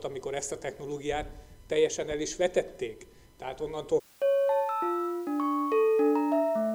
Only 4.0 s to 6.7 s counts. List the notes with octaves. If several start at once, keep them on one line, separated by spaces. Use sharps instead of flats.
C#5
A5
E6
F4
D4
C#6
A4
D4
A#5
E5
A3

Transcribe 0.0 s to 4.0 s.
amikor ezt a technológiát teljesen el is vetették. Tehát onnantól